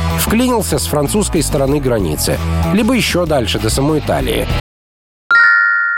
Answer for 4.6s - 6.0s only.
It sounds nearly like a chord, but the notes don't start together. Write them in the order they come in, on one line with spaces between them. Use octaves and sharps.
F6 A#6 F#6 A6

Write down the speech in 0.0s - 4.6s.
вклинился с французской стороны границы. Либо еще дальше, до самой Италии.